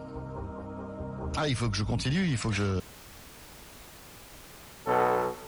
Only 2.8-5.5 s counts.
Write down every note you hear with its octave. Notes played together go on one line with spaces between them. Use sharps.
B1 B2 F#3 A4